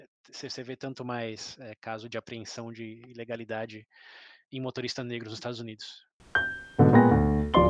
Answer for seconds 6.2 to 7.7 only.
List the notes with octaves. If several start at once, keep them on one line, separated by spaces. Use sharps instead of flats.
G6
G#2 B2 D3 F#3
A#2 G#3 B3 G5 G#5 A#6
D2
D1 F4 D5 C6 G7